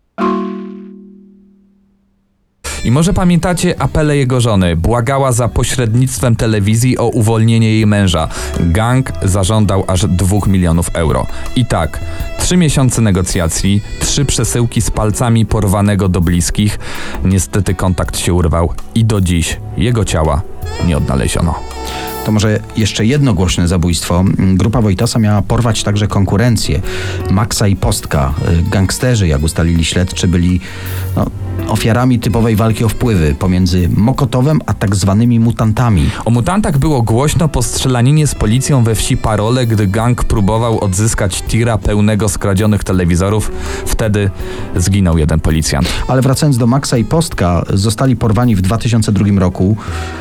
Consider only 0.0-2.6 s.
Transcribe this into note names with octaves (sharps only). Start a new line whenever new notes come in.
G3 A#3 E4 F#4 C6 C#6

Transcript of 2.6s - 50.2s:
I może pamiętacie apele jego żony. Błagała za pośrednictwem telewizji o uwolnienie jej męża. Gang zażądał aż 2 milionów euro. I tak, trzy miesiące negocjacji, trzy przesyłki z palcami porwanego do bliskich. Niestety kontakt się urwał i do dziś jego ciała nie odnaleziono. To może jeszcze jedno głośne zabójstwo. Grupa Wojtasa miała porwać także konkurencję. Maxa i Postka, gangsterzy, jak ustalili śledczy, byli no, ofiarami typowej walki o wpływy pomiędzy Mokotowem a tak zwanymi mutantami. O mutantach było głośno po strzelaninie z policją we wsi Parole, gdy gang próbował odzyskać tira pełnego skradzionych telewizorów. Wtedy zginął jeden policjant. Ale wracając do Maxa i Postka, zostali porwani w 2002 roku